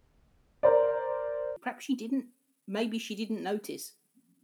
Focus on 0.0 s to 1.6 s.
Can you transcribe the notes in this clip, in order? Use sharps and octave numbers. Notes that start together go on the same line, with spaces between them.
A#4 C5 D5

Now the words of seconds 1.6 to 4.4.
Perhaps she didn't. Maybe she didn't notice.